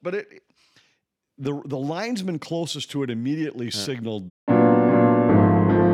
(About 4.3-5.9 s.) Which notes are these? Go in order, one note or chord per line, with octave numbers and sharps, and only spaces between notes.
A#2 F#3 B3 D4
A#2 F#3 B3 D4
G#1 G#2 F3 A3
F3 A3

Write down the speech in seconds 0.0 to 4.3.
But it the the linesman closest to it immediately signaled